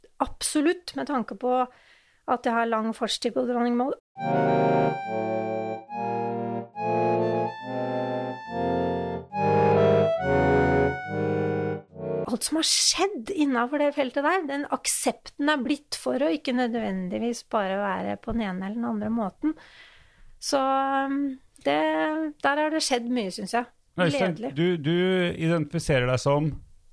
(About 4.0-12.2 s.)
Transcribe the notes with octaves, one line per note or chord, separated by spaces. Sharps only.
C3 D#3 F#3 A#3 G5
F#5
G5
A2 F#3 A3
A#2 G3 A#3 G#5
A#2 F3 A3 G#5
A5
G#5
A5
B2 G#3 C4
F2 C3 F3 A#3
G#2 D#3 G3 G#5
E5
E2 C#3 F#3 F#5
G#2 D#3 G3
F#2 D#3 F#3 A3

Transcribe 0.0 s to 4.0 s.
absolutt med tanke på at jeg har lang fartstid på Dronning Maud.